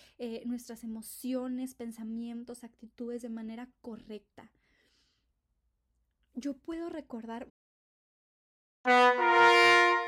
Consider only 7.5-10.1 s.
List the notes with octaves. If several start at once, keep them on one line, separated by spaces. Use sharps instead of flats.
B3
F4 A#4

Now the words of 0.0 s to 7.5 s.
eh, nuestras emociones, pensamientos, actitudes de manera correcta. Yo puedo recordar